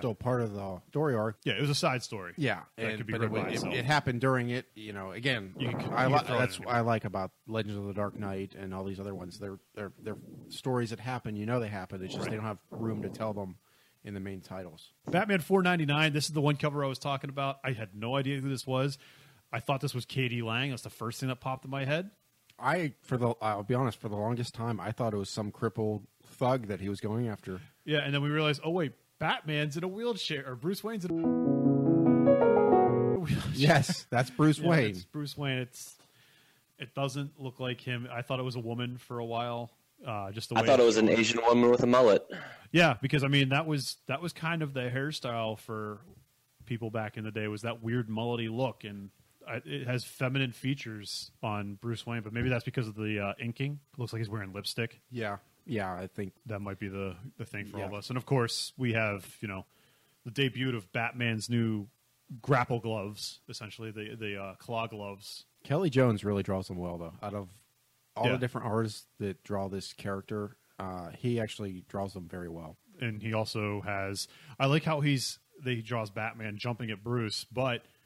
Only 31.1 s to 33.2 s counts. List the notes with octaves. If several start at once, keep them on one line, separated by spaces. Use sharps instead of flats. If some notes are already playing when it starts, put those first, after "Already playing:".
Already playing: E3
B3
C#3
C#3
E3
B3
B3 C#5
A#4
G#3
G#4
B3 F#4
B2 F#4